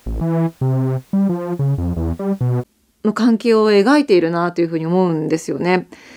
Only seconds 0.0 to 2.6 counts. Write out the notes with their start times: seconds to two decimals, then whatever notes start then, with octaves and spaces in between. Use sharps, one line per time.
0.06 A1
0.21 E3
0.61 C3
1.13 G3
1.29 F3
1.59 C#3
1.78 F2
1.96 E2
2.19 G3
2.41 B2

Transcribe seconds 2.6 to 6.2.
の関係を描いているなというふうに思うんですよね。